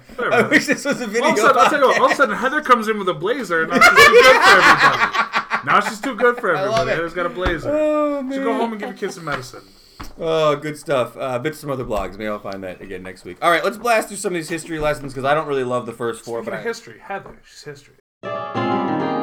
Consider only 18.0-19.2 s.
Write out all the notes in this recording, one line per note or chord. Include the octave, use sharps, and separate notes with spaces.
G#4 D5 E5
C#4
G#3 C4 C#4 F4
G3
D#3
A#3 G#4 G5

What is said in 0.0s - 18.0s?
this, I wish this was a video. All of a sudden, I'll you all of a sudden Heather comes in with a blazer, and now she's too good for everybody. Now she's too good for everybody. Heather's got a blazer. Oh, She'll go home and give a kid some medicine. Oh, good stuff. Uh, bits some other blogs. Maybe I'll find that again next week. All right, let's blast through some of these history lessons because I don't really love the first four, Speaking but of I, history, Heather, she's history.